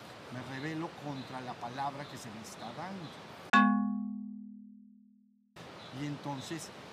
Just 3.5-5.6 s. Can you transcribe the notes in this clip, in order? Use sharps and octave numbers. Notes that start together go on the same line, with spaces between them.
G#3 B3 C#6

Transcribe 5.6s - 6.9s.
Y entonces